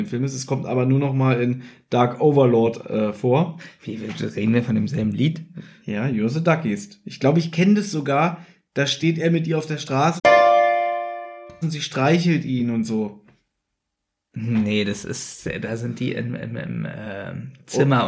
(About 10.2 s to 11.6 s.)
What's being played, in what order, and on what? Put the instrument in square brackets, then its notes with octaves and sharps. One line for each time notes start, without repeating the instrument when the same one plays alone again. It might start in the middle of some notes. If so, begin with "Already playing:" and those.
[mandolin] F4 [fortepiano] D5